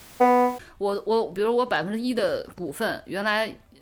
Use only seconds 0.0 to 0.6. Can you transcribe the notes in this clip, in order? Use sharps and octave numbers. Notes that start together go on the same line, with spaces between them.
B3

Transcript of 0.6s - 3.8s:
我我比如我百分之一的股份，原来